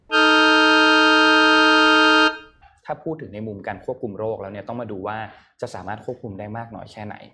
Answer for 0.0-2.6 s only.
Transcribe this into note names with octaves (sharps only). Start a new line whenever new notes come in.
D#4 A4 D#6 F6 G6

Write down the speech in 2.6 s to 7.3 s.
ถ้าพูดถึงในมุมการควบคุมโรคแล้วเนี่ยต้องมาดูว่าจะสามารถควบคุมได้มากน้อยแค่ไหน